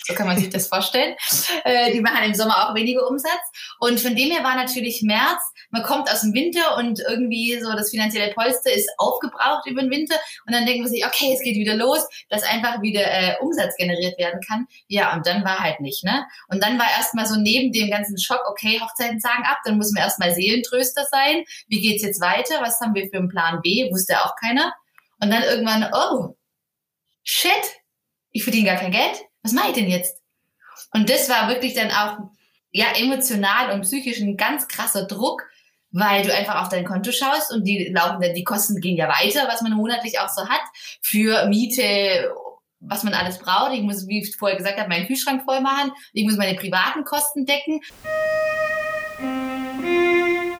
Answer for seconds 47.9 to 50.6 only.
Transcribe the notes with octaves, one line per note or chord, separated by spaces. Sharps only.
D#5
C4
F4